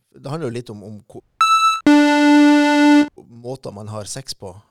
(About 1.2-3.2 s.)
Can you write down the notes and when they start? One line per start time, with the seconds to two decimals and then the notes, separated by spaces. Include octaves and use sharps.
1.41 E6
1.87 D4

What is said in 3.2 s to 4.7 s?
måter man har sex på